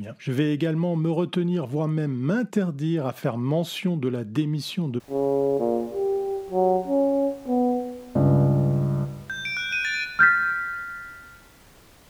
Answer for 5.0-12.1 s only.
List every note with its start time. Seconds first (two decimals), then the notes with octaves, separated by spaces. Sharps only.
5.10 C#3
5.59 A#2
5.94 G4
6.50 F#3
6.87 C#4
7.48 B3
8.15 C#2 G2
9.30 G6
9.45 D7
9.57 F#6
9.72 D#7
9.85 A6
10.19 F6 G6 A6 B6